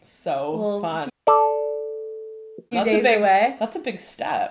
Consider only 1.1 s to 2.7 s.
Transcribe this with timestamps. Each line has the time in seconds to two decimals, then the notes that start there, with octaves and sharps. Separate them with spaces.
1.27 A4 D5